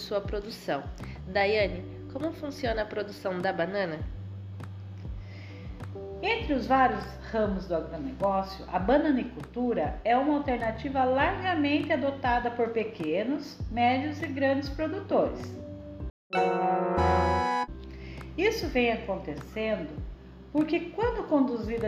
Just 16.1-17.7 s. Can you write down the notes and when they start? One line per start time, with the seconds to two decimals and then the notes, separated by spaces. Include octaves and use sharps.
16.33 F3 F#3 A#4 F#5 E6
16.97 E2 B3 G#5 B5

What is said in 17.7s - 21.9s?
Isso vem acontecendo porque, quando conduzida